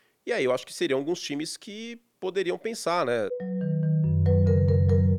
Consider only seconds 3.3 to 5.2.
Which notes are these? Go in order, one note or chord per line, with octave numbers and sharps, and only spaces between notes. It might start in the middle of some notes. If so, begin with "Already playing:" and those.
Already playing: B4
F#3
D#3
D#3
F#2
F#3 B4
C#3 A#4
F#2 A#4
F#3 A#4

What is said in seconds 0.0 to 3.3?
E aí eu acho que seriam alguns times que poderiam pensar, né?